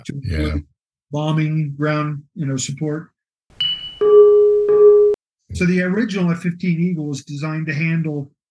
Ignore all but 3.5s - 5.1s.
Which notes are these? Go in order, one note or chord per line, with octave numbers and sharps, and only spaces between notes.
F#7
G#4
G#4